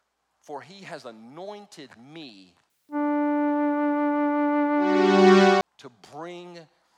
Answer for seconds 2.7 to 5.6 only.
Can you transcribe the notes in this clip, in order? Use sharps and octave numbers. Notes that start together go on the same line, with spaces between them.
D4
G3 F#4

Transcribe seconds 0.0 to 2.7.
for he has anointed me